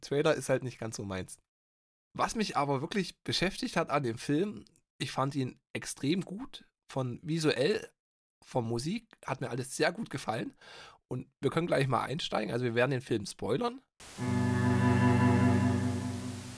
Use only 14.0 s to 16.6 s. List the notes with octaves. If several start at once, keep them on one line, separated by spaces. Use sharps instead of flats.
G2 B2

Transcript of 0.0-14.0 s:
Trailer ist halt nicht ganz so meins. Was mich aber wirklich beschäftigt hat an dem Film, ich fand ihn extrem gut, von visuell von Musik hat mir alles sehr gut gefallen. Und wir können gleich mal einsteigen. Also wir werden den Film spoilern.